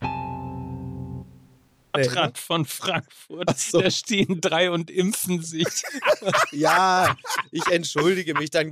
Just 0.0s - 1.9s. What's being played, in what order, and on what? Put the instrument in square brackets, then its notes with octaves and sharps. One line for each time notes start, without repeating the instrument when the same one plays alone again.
[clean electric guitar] B1 F2 C3 G#5 A5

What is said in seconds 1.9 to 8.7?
erinnern. Stadtrat von Frankfurt. So. Da stehen drei und impfen sich. Ja, ich entschuldige mich, dann